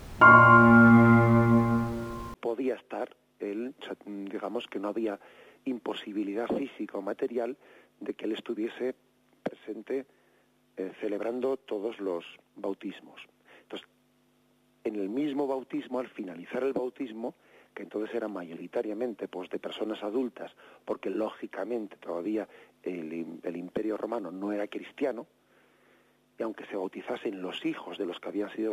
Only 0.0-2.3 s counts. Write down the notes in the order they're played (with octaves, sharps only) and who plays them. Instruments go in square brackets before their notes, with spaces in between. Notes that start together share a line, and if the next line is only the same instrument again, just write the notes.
[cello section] A#2 [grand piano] C6 C#6 F6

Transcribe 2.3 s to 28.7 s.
podía estar, él, digamos que no había imposibilidad física o material de que él estuviese presente eh, celebrando todos los bautismos. En el mismo bautismo, al finalizar el bautismo, que entonces era mayoritariamente pues, de personas adultas, porque lógicamente todavía el, el imperio romano no era cristiano, y aunque se bautizasen los hijos de los que habían sido